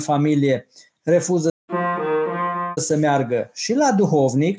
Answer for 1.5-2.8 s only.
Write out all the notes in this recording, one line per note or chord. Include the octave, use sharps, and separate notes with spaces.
F3
D#3
F3